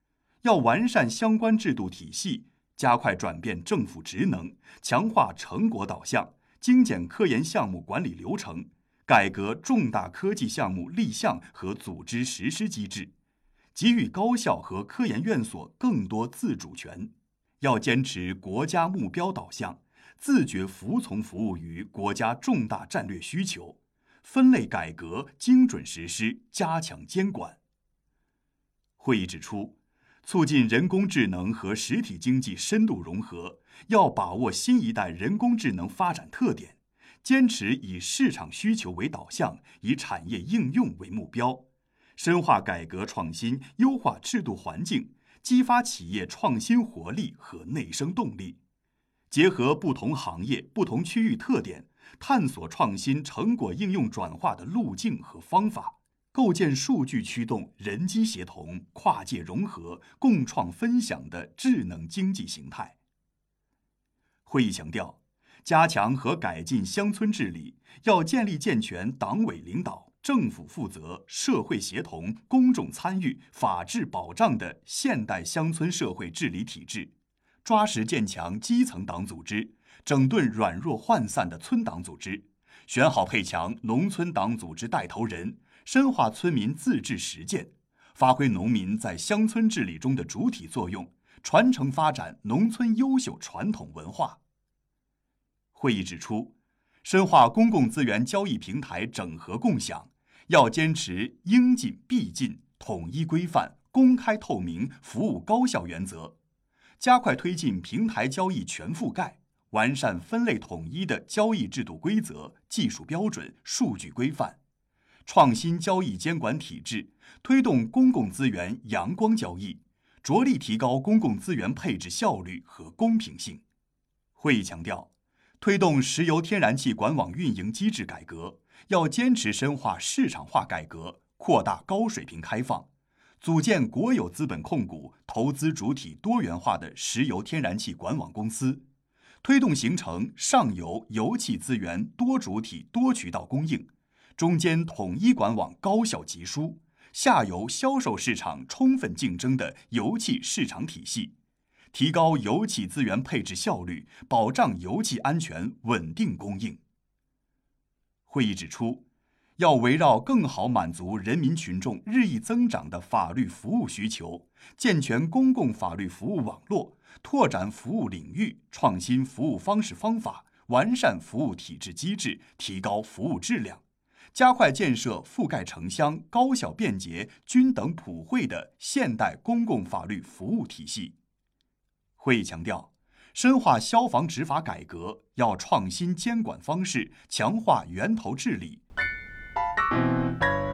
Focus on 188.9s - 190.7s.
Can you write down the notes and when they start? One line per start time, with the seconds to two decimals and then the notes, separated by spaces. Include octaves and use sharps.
188.97 F#6 A6 C7 C#7
189.56 F5 A5 B5
189.77 C#6 D6 E6 F#6 A#6
189.91 B2 E3 C4
190.41 G1 C#5 B5 G#6 A#6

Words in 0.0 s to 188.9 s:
要完善相关制度体系，加快转变政府职能，强化成果导向，精简科研项目管理流程。改革重大科技项目立项和组织实施机制，给予高校和科研院所更多自主权。要坚持国家目标导向，自觉服从服务于国家重大战略需求，分类改革精准实施，加强监管。会议指出，促进人工智能和实体经济深度融合，要把握新一代人工智能发展特点。坚持以市场需求为导向，以产业应用为目标，深化改革创新，优化制度环境，激发企业创新活力和内生动力，结合不同行业、不同区域特点，探索创新成果应用转化的路径和方法，构建数据驱动、人机协同、跨界融合、共创分享的智能经济形态。会议强调。加强和改进乡村治理，要建立健全党委领导、政府负责、社会协同、公众参与、法治保障的现代乡村社会治理体制，抓实建强基层党组织，整顿软弱涣散的村党组织，选好配强农村党组织带头人，深化村民自治实践，发挥农民在乡村治理中的主体作用，传承发展农村优秀传统文化。会议指出，深化公共资源交易平台整合共享，要坚持应进必进、统一规范、公开透明、服务高效原则，加快推进平台交易全覆盖，完善分类统一的交易制度规则、技术标准、数据规范，创新交易监管体制，推动公共资源阳光交易，着力提高公共资源配置效率和公平性。会议强调。推动石油天然气管网运营机制改革，要坚持深化市场化改革，扩大高水平开放，组建国有资本控股、投资主体多元化的石油天然气管网公司，推动形成上游油气资源多主体多渠道供应，中间统一管网高效集输，下游销售市场充分竞争的油气市场体系，提高油气资源配置效率，保障油气安全稳定供应。会议指出。要围绕更好满足人民群众日益增长的法律服务需求，健全公共法律服务网络，拓展服务领域，创新服务方式方法，完善服务体制机制，提高服务质量，加快建设覆盖城乡、高效便捷、均等普惠的现代公共法律服务体系。会议强调，深化消防执法改革，要创新监管方式，强化源头治理。